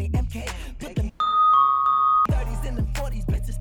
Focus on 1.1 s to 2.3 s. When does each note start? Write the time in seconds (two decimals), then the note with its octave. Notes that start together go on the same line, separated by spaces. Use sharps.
1.20 D#6
1.53 C#6
1.86 D#6